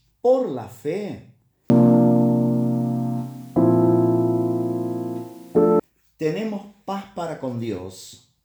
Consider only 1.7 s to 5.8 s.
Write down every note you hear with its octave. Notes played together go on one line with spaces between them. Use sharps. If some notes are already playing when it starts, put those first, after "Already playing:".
Already playing: C3 F3 A#3 D4
A#2 F3 C4 E4
F3 A3 D4 A4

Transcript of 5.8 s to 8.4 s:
tenemos paz para con Dios.